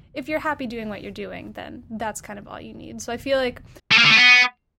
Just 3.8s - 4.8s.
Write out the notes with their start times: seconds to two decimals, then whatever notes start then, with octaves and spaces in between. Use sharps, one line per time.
3.91 A3
3.98 A#3
4.04 D3
4.10 A3
4.17 B3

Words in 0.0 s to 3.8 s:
if you're happy doing what you're doing, then that's kind of all you need. So I feel like